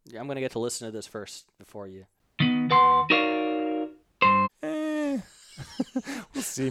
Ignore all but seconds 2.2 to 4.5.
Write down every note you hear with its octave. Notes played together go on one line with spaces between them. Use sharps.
D#3 B3
D#2 B4 F#5 C6
D#4 F#4 A#4 C#5 D5 F5
G2 C5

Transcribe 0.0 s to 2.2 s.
Yeah, I'm gonna get to listen to this first before you.